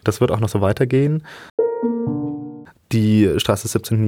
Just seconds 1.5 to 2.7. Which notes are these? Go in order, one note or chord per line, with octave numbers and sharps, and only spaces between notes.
A#4
A#3
D3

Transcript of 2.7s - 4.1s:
Die Straße des 17.